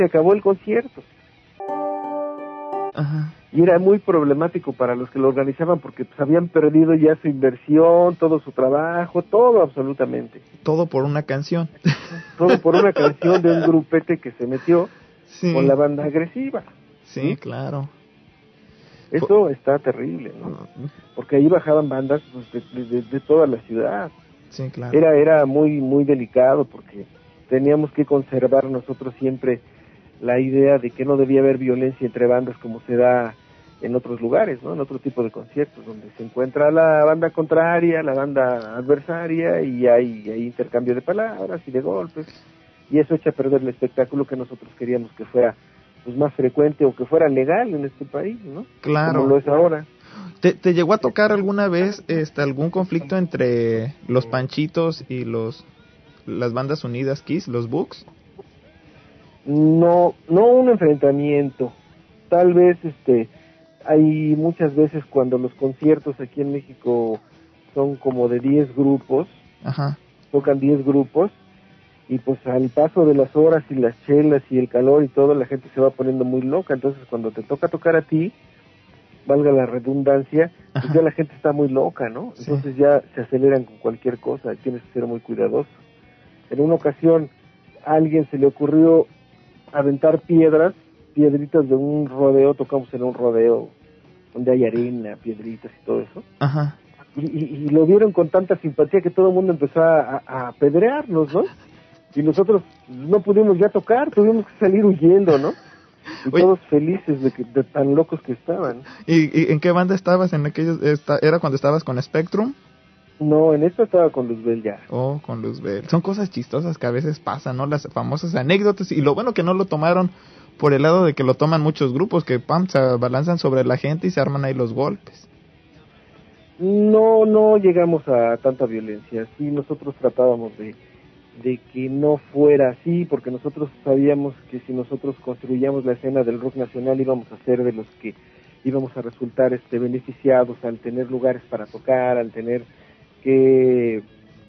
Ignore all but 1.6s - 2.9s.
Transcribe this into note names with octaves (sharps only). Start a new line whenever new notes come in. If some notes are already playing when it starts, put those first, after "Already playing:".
Already playing: G4 D5
D4
D4
D5
G4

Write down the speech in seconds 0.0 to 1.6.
acabó el concierto.